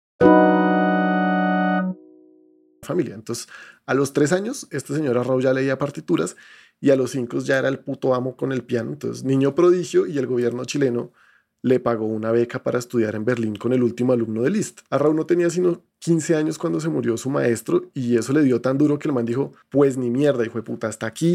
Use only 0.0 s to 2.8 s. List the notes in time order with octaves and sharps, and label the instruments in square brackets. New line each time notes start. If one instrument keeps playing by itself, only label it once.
[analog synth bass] F#3 [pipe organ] D4 D#5 F#5 [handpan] D#4 F#4 B4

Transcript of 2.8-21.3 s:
familia. Entonces, a los tres años, este señor Raúl ya leía partituras y a los cinco ya era el puto amo con el piano. Entonces, niño prodigio y el gobierno chileno le pagó una beca para estudiar en Berlín con el último alumno de Liszt. A Raúl no tenía sino 15 años cuando se murió su maestro y eso le dio tan duro que el man dijo, pues ni mierda, hijo de puta, hasta aquí